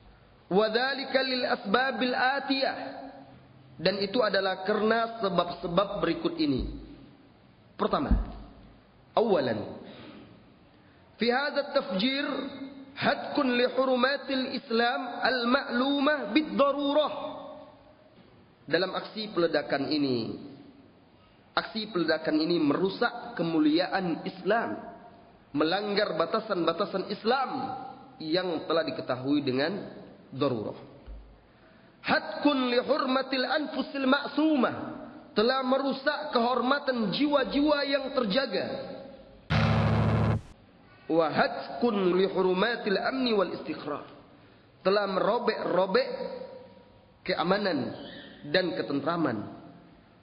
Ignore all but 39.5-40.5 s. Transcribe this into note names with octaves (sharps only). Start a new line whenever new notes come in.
D#2 A2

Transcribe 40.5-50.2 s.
Wa hatkun li hurmatil amni wal istiqrar telah merobek-robek keamanan dan ketentraman.